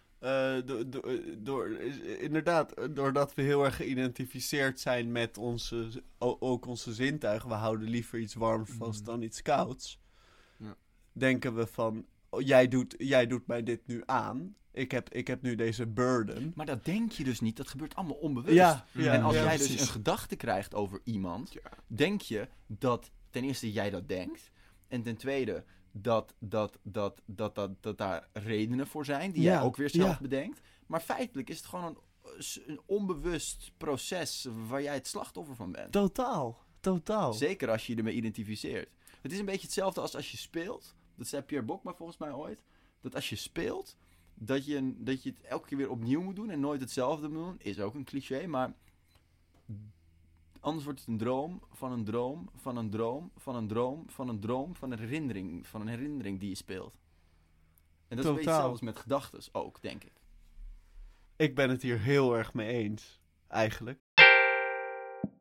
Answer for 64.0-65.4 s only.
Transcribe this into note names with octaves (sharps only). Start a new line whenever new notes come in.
G4 A#4 C5 A5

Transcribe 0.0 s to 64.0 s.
eh, do- do- door, inderdaad, eh, doordat we heel erg geïdentificeerd zijn met onze, ook onze zintuigen, we houden liever iets warms vast Mhm. dan iets kouds. Ja. Denken we van, oh, jij, doet, jij doet mij dit nu aan. Ik heb, ik heb nu deze burden. Maar dat denk je dus niet. Dat gebeurt allemaal onbewust. Ja, ja, en als ja, jij precies. dus een gedachte krijgt over iemand, Ja. denk je dat ten eerste jij dat denkt. En ten tweede dat, dat, dat, dat, dat, dat daar redenen voor zijn die Ja, jij ook weer zelf ja. bedenkt. Maar feitelijk is het gewoon een, een onbewust proces waar jij het slachtoffer van bent. Totaal, totaal. Zeker als je je ermee identificeert. Het is een beetje hetzelfde als als je speelt. Dat zei Pierre Bokma volgens mij ooit. Dat als je speelt, dat je, dat je het elke keer weer opnieuw moet doen en nooit hetzelfde moet doen. Is ook een cliché, maar anders wordt het een droom van een droom van een droom van een droom van een droom van een herinnering van een herinnering die je speelt. En dat is een beetje Totaal. hetzelfde met gedachten ook, denk ik. Ik ben het hier heel erg mee eens, eigenlijk.